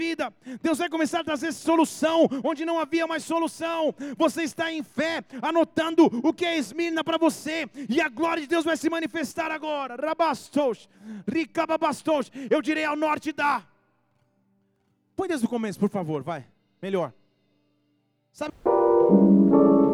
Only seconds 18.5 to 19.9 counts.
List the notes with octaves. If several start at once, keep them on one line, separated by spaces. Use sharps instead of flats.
F4 G4 A#4 B4 D5
F3 G3 G#3 C#4 E4
C#4 E4 G#4 A4 C#5 D5